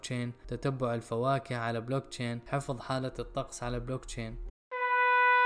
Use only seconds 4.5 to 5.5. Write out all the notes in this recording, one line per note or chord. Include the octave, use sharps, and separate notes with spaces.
B4